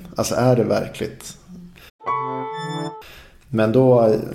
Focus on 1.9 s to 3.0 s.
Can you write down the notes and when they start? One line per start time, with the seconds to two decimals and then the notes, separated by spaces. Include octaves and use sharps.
2.06 C3 A4 B5 C#6
2.53 D3 E3 A6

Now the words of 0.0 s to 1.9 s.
Alltså är det verkligt?